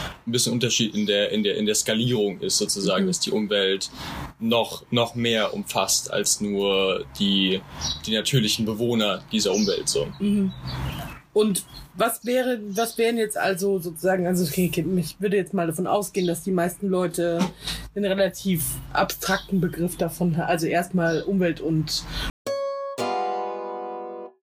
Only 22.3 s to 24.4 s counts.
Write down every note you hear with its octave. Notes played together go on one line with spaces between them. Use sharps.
C#5
G3 G#3 B3 F4